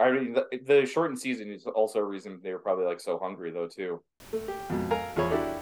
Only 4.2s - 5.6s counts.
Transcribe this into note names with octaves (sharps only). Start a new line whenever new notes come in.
A3
G4
F2 G#2 B2
A4 A#4 F5 G#5 A#5
E2 F3 G#4 C#5 B5
D4 E4 F#4 G4 A4 D5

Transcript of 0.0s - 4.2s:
I mean, the, the shortened season is also a reason they were probably like so hungry though too.